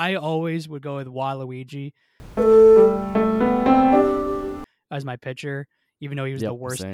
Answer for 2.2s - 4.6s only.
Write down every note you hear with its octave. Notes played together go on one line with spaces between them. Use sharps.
A3 B4
A4
G3
A3
B3
C4
D4 G4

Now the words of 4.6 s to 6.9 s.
as my pitcher, even though he was yep, the worst same.